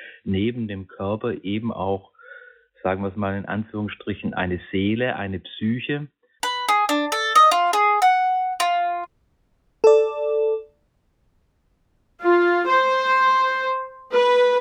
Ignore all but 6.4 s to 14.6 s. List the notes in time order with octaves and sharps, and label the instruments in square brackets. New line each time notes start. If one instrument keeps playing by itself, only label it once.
[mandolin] B4
G#4
D4
A4
D#5
F4
G#4
F#5
F4
[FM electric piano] A4 D5
[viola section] F4
C5
B4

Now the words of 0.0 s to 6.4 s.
neben dem Körper eben auch, sagen wir es mal in Anführungsstrichen, eine Seele, eine Psyche.